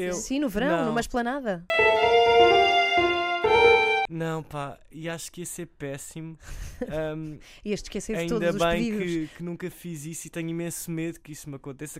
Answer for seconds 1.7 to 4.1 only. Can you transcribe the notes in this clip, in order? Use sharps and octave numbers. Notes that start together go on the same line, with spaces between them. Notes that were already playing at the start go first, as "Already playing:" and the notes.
Already playing: E5
A4
A#4 F5
A#4
F4
G4
F4
A4 G5
A#4
A4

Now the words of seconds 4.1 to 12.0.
Não, pá, e acho que ia ser péssimo. E este esquecer de ainda todos os bem pedidos. que, que nunca fiz isso e tenho imenso medo que isso me aconteça.